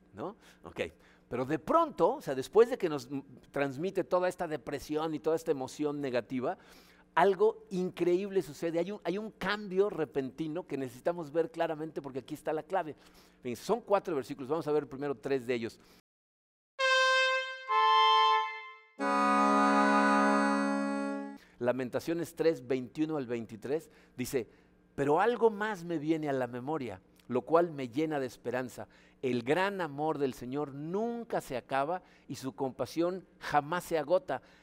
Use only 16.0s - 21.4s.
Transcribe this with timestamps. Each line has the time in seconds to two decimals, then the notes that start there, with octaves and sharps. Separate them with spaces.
16.80 C5
17.70 A4 C6
19.00 G#3 B3 C#4